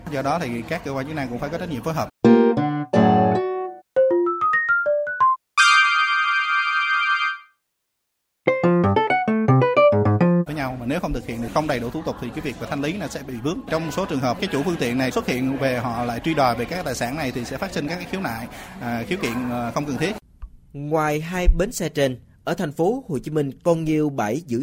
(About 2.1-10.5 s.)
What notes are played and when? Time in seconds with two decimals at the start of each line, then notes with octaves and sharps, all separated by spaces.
2.24 A#3 F4 G4 A#4
2.57 D3 D4
2.93 F#2 A2 F#3 G#4 D5 A5
3.35 F#4
3.96 C5
4.11 F4
4.26 E6
4.41 D#6
4.53 A#6
4.69 F6
4.86 D5
5.07 F#6
5.20 C6
5.58 D6 D#6 F6 G6 C7 D7
8.48 C5
8.63 F3
8.84 G2
8.96 A4
9.10 F#5
9.28 A3
9.48 C3
9.62 B4
9.77 D5
9.92 G#2
10.05 G#2
10.21 F3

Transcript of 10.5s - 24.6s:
với nhau mà nếu không thực hiện thì không đầy đủ thủ tục thì cái việc và thanh lý nó sẽ bị vướng. Trong một số trường hợp cái chủ phương tiện này xuất hiện về họ lại truy đòi về các tài sản này thì sẽ phát sinh các cái khiếu nại, à, khiếu kiện ờ, không cần thiết. Ngoài hai bến xe trên, ở thành phố Hồ Chí Minh còn nhiều bãi giữ